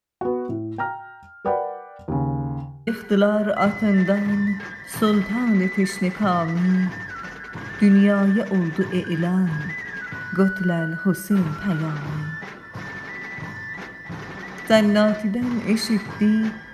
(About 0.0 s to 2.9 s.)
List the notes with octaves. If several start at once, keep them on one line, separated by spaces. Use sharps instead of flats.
B3 F#4
A2
G5 A#5 F6
A#4 B4 D5 F#5 G5 B5
D#2 C#3